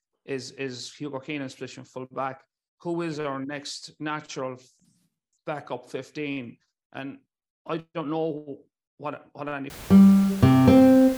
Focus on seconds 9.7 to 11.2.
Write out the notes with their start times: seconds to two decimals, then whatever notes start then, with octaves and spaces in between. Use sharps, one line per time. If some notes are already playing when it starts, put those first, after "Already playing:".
9.90 G3
10.42 C3
10.67 C4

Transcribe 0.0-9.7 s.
is, is Hugo Keenan's position full back. Who is our next natural backup 15? And I don't know what what Andy